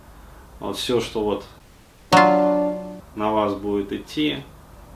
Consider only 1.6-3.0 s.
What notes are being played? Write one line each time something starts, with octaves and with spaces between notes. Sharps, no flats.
F#3 D4 F4